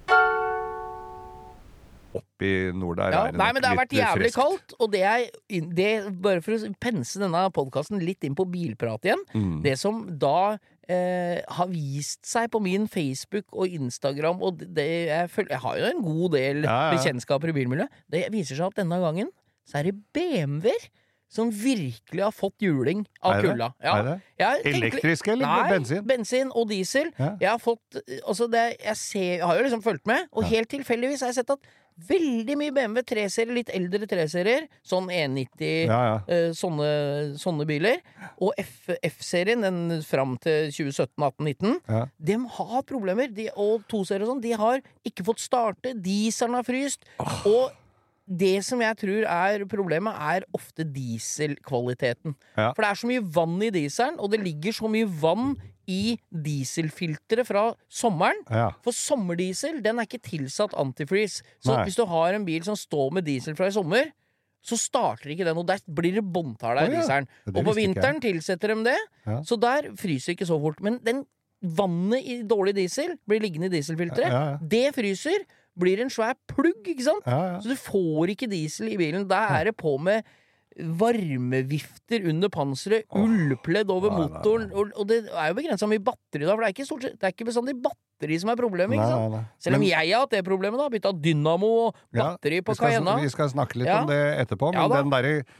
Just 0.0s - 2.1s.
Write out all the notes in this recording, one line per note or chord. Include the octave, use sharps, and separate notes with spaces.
F#4 A4 F#5 F6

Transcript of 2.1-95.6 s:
Opp i nord der. Ja, nei, men det har vært jævlig friskt. kaldt, og det er det, Bare for å pense denne podkasten litt inn på bilprat igjen. Mm. Det som da eh, har vist seg på min Facebook og Instagram, og det, jeg, føl- jeg har jo en god del Ja, ja. bekjentskaper i bilmiljøet, det viser seg at denne gangen så er det BMW-er som virkelig har fått juling av kulda. Det? Elektrisk eller Nei, bensin? bensin og diesel. Ja. Jeg har fått Altså, det, jeg, ser, jeg har jo liksom fulgt med, og helt tilfeldigvis har jeg sett at veldig mye BMW 3-serier, litt eldre 3-serier, sånn 190 Ja, ja. eh, sånne, sånne biler, og F-serien, den fram til 2017, 18, 19, Ja. de har problemer. De, og 2-serier og sånn, de har ikke fått starte. Dieselen har fryst. Og det som jeg tror er problemet, er ofte dieselkvaliteten. Ja. For det er så mye vann i dieselen, og det ligger så mye vann i dieselfilteret fra sommeren. Ja. For sommerdiesel den er ikke tilsatt antifreeze. Så Nei. hvis du har en bil som står med diesel fra i sommer, så starter ikke den, og der blir det båndtale Å i ja. dieselen. Og på vinteren ikke tilsetter de det, så der fryser ikke så fort. Men den vannet i dårlig diesel blir liggende i dieselfilteret. Det fryser, blir en svær plugg, ikke sant? Ja, ja. Så du får ikke diesel i bilen. Da er det på med varmevifter under panseret, ullpledd over Nei, nei, nei. motoren, og, og det er jo begrensa mye batteri da, for det er ikke, stort det er ikke bestandig batteri som er problemet, ikke sant? nei, nei. Selv om Men- jeg har hatt det problemet, da. Bytta dynamo og Ja, batteri på vi Cayenne. Vi skal snakke litt Ja. om det etterpå, men Ja den derre